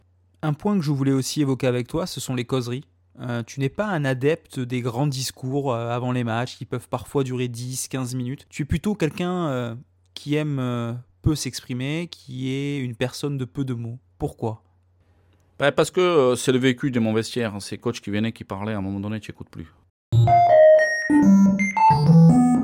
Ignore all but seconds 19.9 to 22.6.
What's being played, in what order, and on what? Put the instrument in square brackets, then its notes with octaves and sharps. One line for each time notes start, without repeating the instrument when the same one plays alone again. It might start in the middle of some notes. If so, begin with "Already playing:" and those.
[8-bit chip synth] A#2
F5
D#5
A#6
D4
G3
C7
A5
D3
E3
B3